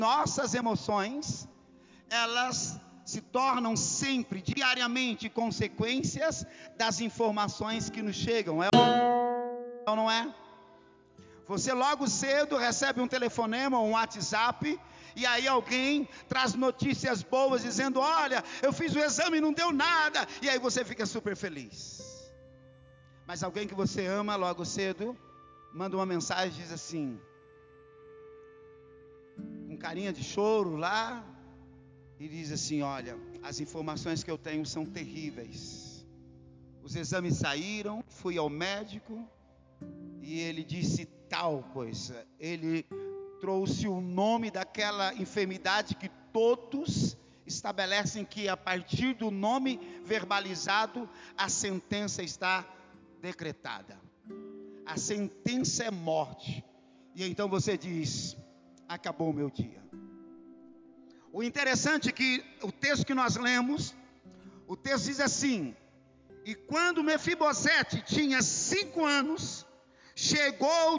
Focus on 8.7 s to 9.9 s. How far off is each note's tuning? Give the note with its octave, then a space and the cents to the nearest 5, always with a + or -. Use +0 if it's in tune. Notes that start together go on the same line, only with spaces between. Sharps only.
B3 -30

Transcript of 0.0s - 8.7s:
nossas emoções, elas se tornam sempre, diariamente, consequências das informações que nos chegam, é